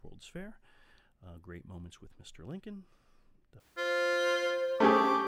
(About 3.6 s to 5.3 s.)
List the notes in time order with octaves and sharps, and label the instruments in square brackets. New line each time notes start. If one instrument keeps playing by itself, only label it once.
[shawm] F4 [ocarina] C5
[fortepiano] A3 C#4 G#4 [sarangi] G4 [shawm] D6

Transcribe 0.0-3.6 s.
World's Fair. Uh, Great Moments with Mr. Lincoln, the